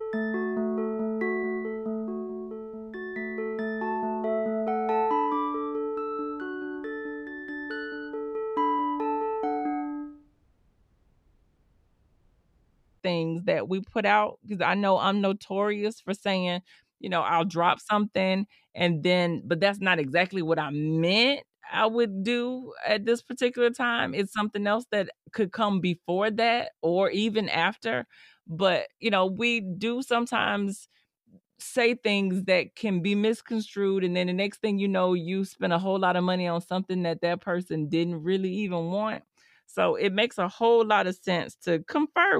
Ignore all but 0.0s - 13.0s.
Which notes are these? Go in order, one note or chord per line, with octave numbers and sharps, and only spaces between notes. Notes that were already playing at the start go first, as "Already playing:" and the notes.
Already playing: A4
A3 A6
F#4
A3
A4
A3
F#4 B6
A3
A4
A3
F#4
A3
A4
A3
F#4 A6
A3 B6
A4
A3 A6
F#4 A5
A3
A4 E5
A3
A4 F#5
A4 A5
D4 B5
D4 D6
A4
A4
D4 E6
D4
F#4 F#6
D4
A4 A6
D4
F#4 A6
D4 A6
A4 F#6
D4
A4
A4
D4 B5
D4
A4 A5
A4
D4 F#5
D4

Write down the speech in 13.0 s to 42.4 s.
things that we put out because I know I'm notorious for saying, you know, I'll drop something and then, but that's not exactly what I meant I would do at this particular time. It's something else that could come before that or even after. But, you know, we do sometimes say things that can be misconstrued and then the next thing you know you spend a whole lot of money on something that that person didn't really even want so it makes a whole lot of sense to confer